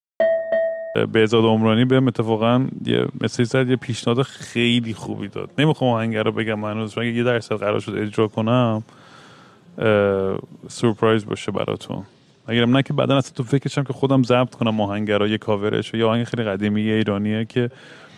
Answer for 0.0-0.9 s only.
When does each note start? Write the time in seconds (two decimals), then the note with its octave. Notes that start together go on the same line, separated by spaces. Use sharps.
0.20 E5
0.52 E5